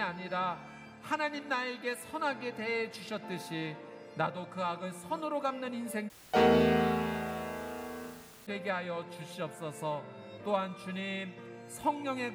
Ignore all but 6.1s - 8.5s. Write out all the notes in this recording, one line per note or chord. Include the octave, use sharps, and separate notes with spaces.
E2 A3 G4 A#4 D#5 F#5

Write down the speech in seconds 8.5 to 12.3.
되게 하여 주시옵소서. 또한 주님 성령의